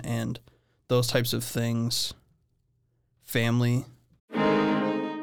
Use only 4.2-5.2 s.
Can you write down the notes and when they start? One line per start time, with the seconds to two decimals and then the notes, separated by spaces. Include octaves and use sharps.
4.33 D3 D#3 G#3 A3 C4 D#4
4.80 D#4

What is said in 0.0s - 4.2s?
and those types of things family